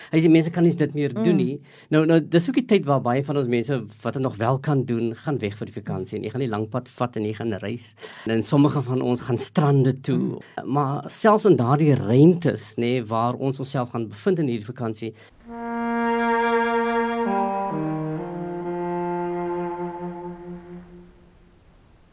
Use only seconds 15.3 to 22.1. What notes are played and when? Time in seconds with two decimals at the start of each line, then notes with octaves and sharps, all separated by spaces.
15.43 A#3
17.26 G3
17.71 D#3
18.17 F3
18.63 F3